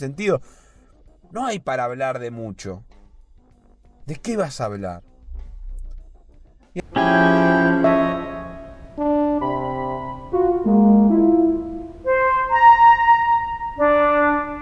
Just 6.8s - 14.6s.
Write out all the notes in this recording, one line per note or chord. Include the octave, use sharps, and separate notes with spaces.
F3 C#4 E4 G4 G#4 G5 G#5
C#5 D#5 E5
D4
C3 B5
F4 F#4
G#3 A#3
E4 F4
C5
A#5
D4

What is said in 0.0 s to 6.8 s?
sentido. No hay para hablar de mucho. ¿De qué vas a hablar? Y